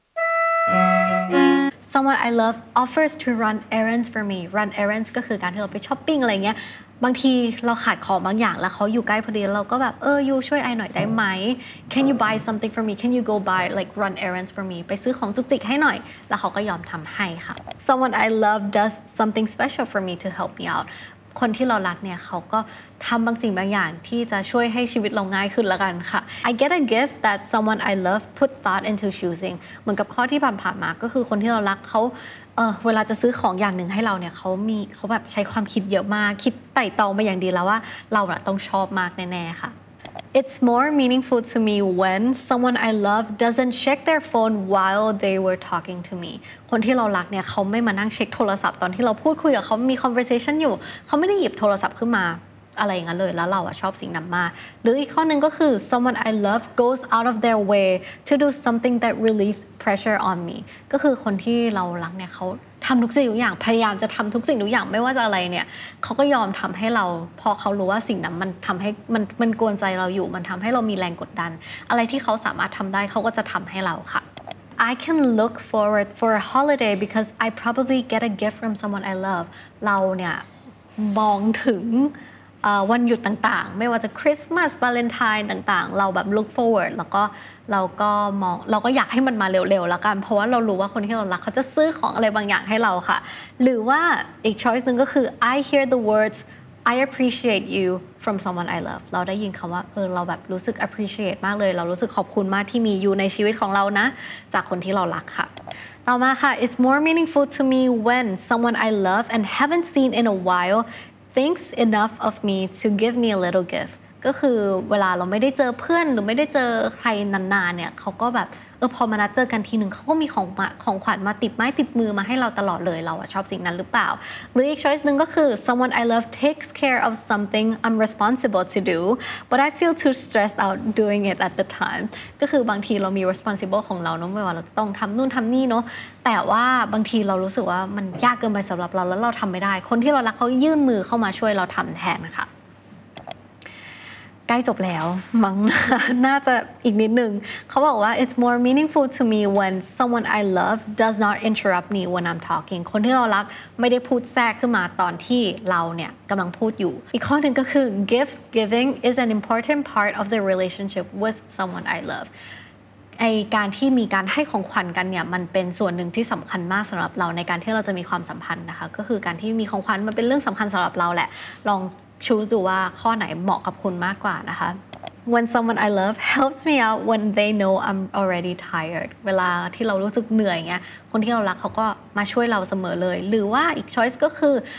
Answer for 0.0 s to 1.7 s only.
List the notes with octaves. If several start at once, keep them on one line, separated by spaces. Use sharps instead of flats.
E5
F#3
C#4 F4